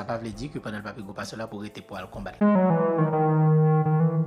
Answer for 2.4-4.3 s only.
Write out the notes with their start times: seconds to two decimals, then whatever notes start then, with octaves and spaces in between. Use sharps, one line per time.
2.41 G#3
2.55 F#3
2.70 E3
2.98 D#3
3.13 D#3
3.85 D#3
4.00 E3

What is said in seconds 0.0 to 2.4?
pa vle di ki panel papi go pase la pou rete pou al kombat